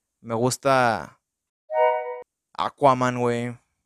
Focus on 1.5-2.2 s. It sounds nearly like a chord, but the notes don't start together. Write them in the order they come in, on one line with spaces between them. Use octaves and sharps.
D#5 F#5 A#5 B4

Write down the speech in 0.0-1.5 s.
Me gusta